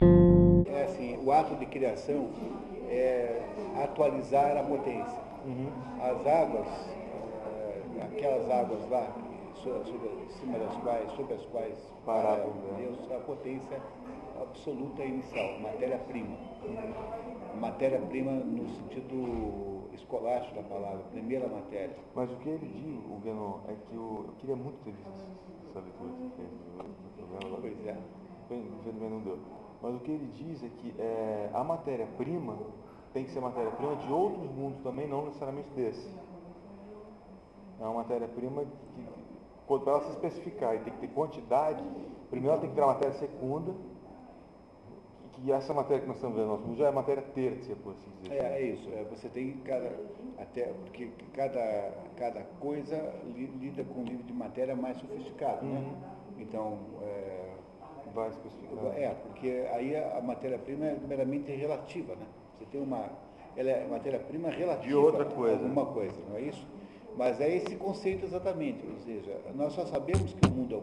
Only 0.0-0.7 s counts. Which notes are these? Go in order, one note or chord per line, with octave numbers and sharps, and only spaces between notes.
G1 F3
G1